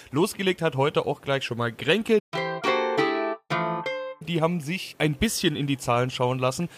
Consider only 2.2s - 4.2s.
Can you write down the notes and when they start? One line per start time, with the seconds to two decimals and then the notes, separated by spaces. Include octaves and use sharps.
2.33 E3 G4 C5
2.64 A#3 F#4 G4 A4 C5
2.97 A3 E4 G4 G#4
3.50 E3 F3 A3
3.86 C5